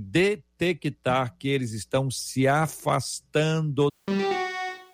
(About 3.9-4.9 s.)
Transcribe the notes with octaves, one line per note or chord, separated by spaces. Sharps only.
G3
G4
F#4